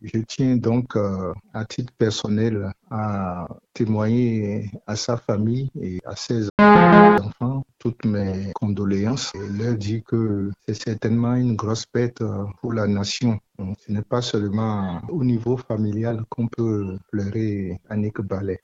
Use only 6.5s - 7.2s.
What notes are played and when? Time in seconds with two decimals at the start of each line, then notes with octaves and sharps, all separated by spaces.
6.59 G#3
6.75 F3
6.92 G#3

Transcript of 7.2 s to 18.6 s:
enfants toutes mes condoléances et leur dire que c'est certainement une grosse perte euh, pour la nation. Ce n'est pas seulement au niveau familial qu'on peut pleurer Annick Ballet.